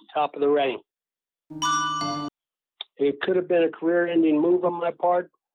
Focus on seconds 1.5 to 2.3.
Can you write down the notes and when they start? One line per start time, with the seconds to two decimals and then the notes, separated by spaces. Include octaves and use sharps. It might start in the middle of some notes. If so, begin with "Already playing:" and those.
Already playing: D#3 D4 D#4
1.62 B5 D6 F#6
2.01 D3 D4 F5